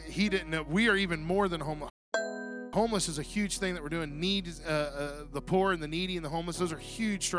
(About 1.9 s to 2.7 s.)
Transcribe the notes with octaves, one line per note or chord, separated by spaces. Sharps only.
G#3 B3 E5 G6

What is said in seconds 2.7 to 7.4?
Homeless is a huge thing that we're doing. Need uh, uh, the poor and the needy and the homeless; those are huge to